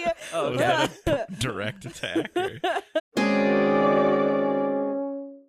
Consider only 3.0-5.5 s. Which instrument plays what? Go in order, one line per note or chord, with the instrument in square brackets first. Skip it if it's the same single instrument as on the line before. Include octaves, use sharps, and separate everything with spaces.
[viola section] D#3 F#4 D5 [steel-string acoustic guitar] G#3 C4 G#4 [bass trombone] C#4